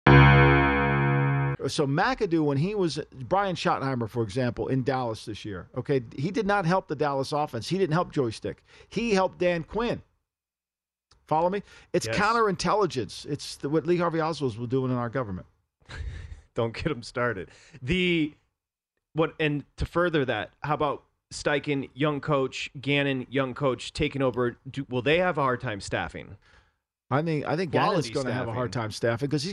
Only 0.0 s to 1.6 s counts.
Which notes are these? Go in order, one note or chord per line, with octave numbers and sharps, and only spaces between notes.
C#2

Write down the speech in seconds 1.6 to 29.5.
So McAdoo, when he was Brian Schottenheimer, for example, in Dallas this year, okay, he did not help the Dallas offense. He didn't help joystick. He helped Dan Quinn. Follow me? It's Yes. counterintelligence. It's the, what Lee Harvey Oswald was doing in our government. Don't get him started. The what and to further that, how about Steichen, young coach, Gannon, young coach, taking over? Do, will they have a hard time staffing? I think I think Gannon's Quality going to have a hard time staffing because he's